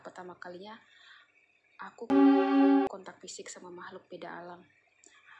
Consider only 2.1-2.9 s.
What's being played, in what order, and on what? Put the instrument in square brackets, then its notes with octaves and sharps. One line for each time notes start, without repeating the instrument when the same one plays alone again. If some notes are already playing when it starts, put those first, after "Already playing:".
Already playing: [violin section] C#4 G4